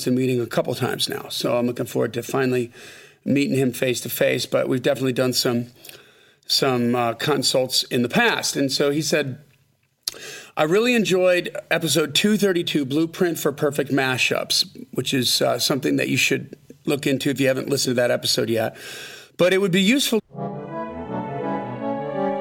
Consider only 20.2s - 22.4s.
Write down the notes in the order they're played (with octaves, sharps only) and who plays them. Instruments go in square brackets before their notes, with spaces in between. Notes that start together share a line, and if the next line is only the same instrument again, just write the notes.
[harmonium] C#3 E3 G3
[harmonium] D3 [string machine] B4
[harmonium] A3 E4
[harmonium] E2 [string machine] A4
[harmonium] B2 F#3 A3 D4
[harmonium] C#3 [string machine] B4
[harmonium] G3 C#4 E4
[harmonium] B2 [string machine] C#5
[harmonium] A3 C#4
[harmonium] D3 [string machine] D5
[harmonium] G3 C#4 G4